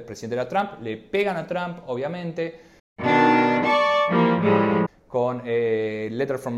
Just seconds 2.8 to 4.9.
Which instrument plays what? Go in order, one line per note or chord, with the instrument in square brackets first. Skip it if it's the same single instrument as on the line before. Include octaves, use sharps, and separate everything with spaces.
[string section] B2 D#3 D4
D5 A5 C#6
E3 F3 G3 A#3
A2 F3 G3 G#3